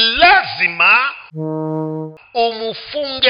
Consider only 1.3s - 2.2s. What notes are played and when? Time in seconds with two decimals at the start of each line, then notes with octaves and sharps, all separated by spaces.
1.31 D#3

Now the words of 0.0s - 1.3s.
lazima